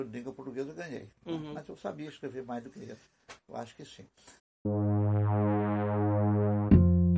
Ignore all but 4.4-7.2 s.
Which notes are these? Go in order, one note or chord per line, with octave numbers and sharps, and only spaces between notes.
G#2
F2 F3